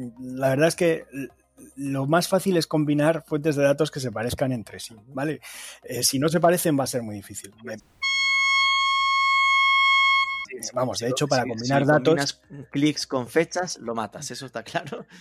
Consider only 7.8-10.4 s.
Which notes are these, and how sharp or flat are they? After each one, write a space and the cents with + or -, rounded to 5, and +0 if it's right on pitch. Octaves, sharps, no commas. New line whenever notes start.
C#6 -30